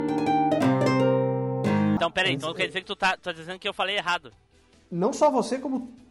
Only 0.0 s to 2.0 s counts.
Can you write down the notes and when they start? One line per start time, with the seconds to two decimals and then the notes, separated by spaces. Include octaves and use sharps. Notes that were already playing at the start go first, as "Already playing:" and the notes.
Already playing: D#2 D#3 A#3 D4
0.08 G5
0.18 G#5
0.26 G5
0.51 D#5
0.60 C3 G3 C4 F5
0.81 D5
0.86 C5
0.99 A#4
1.64 G#2 D#3 G#3